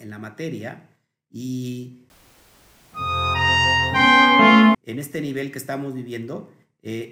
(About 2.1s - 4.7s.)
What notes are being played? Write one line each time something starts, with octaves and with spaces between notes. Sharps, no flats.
F2 C3 D#6
A#5
B3 C#4 G5 C6
A3 F4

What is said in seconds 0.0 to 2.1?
en la materia y